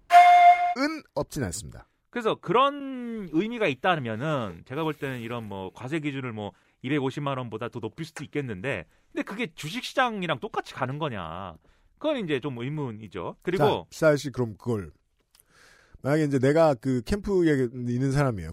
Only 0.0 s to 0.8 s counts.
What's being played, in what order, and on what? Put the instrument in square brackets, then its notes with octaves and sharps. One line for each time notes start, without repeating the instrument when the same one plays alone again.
[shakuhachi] F5